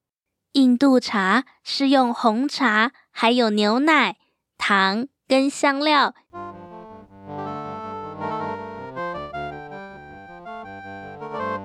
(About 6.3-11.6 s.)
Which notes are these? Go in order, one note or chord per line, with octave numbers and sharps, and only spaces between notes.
G2 F4
F3
A3
G2
G2
D3
G4
A3 A4
G2
G2
D#3
A3 A#4
A4
G2 A#4
A3
C3
F3 C5
D2 D5
D2 F5
D3 G5
G3 G5
D2
G2
F3
A3 F5
G2 G5
G2
D3
A3 A#4
D5
G2 C5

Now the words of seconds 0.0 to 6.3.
印度茶是用红茶、还有牛奶、糖跟香料